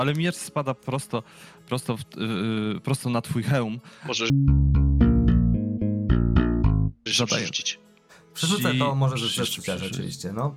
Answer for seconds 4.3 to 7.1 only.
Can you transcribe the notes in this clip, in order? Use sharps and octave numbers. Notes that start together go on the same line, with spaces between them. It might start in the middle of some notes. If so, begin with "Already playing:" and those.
Already playing: C#3 C#4
C#2
C#2
A#1 A#3
A#1
G#2
G#2
A#1
A#1
G#1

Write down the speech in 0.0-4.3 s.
ale miecz spada prosto, prosto, w, yy, prosto na twój hełm. Możesz